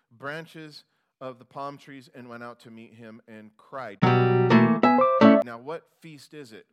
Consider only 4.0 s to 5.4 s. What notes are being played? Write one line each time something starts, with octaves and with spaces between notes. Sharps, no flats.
B2 F#3 G3 F#4
E3 A3 A#3
B3 E5 G#5
C5 D6
A3 C#4 E4 D5 E5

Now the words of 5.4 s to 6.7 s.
Now, what feast is it?